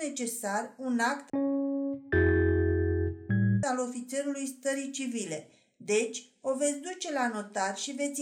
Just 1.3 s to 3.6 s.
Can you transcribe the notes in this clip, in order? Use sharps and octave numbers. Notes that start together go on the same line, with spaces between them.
C#4 C#5
F2 E4 F#4 G#4 G6 A6
A2 G3 G#6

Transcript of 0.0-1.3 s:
necesar un act